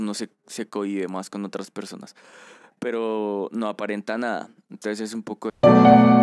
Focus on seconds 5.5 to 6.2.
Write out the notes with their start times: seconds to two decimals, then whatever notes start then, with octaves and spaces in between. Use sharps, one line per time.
5.63 B2 F#3 A3 D5
5.85 F#5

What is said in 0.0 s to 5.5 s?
uno se, se cohibe más con otras personas. Pero no aparenta nada. Entonces es un poco